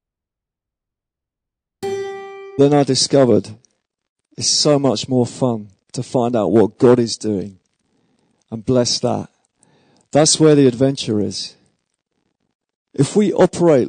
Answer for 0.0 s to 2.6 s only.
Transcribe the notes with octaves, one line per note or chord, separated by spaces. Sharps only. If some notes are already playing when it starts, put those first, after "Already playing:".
G4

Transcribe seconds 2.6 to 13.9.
then I discovered it's so much more fun to find out what God is doing and bless that. That's where the adventure is. If we operate